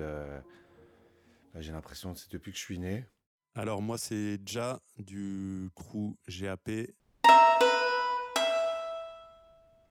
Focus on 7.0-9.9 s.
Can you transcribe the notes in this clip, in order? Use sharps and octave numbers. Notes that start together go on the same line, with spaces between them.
E5 A#5
B4
E5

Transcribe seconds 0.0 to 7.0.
euh, bah, J'ai l'impression que c'est depuis que je suis né. Alors moi c'est Ja du crew GAP.